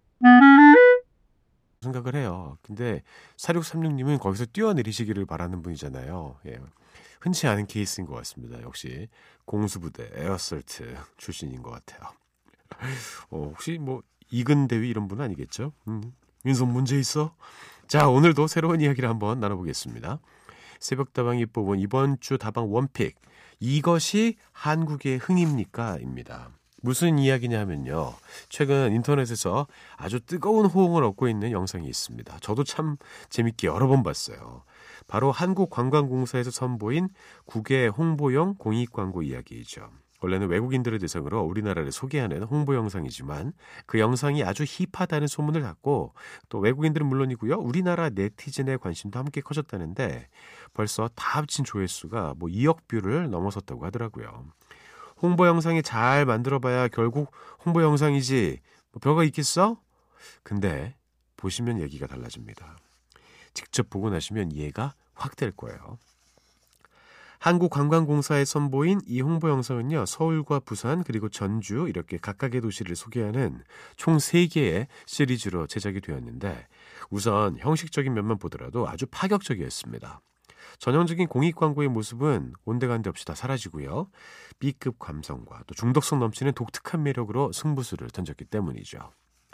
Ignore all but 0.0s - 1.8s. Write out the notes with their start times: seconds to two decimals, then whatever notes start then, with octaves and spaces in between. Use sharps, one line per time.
0.24 B3
0.40 C#4
0.58 D4
0.75 B4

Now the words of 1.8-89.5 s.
생각을 해요. 근데 4636님은 거기서 뛰어내리시기를 바라는 분이잖아요. 예. 흔치 않은 케이스인 것 같습니다. 역시 공수부대 air assault 출신인 것 같아요. 어, 혹시 뭐 이근 대위 이런 분 아니겠죠? 음, 인성 문제 있어? 자, 오늘도 새로운 이야기를 한번 나눠보겠습니다. 새벽다방이 뽑은 이번 주 다방 one pick. 이것이 한국의 흥입니까? 입니다. 무슨 이야기냐면요. 최근 인터넷에서 아주 뜨거운 호응을 얻고 있는 영상이 있습니다. 저도 참 재밌게 여러 번 봤어요. 바로 한국관광공사에서 선보인 국외 홍보용 공익 광고 이야기이죠. 원래는 외국인들을 대상으로 우리나라를 소개하는 홍보 영상이지만 그 영상이 아주 힙하다는 소문을 갖고 또 외국인들은 물론이고요. 우리나라 네티즌의 관심도 함께 커졌다는데 벌써 다 합친 조회수가 뭐 2억 뷰를 넘어섰다고 하더라고요. 홍보 영상이 잘 만들어봐야 결국 홍보 영상이지 뭐 별거 있겠어? 근데 보시면 얘기가 달라집니다. 직접 보고 나시면 이해가 확될 거예요. 한국관광공사에 선보인 이 홍보 영상은요, 서울과 부산 그리고 전주 이렇게 각각의 도시를 소개하는 총 3개의 시리즈로 제작이 되었는데 우선 형식적인 면만 보더라도 아주 파격적이었습니다. 전형적인 공익 광고의 모습은 온데간데 없이 다 사라지고요. B급 감성과 또 중독성 넘치는 독특한 매력으로 승부수를 던졌기 때문이죠.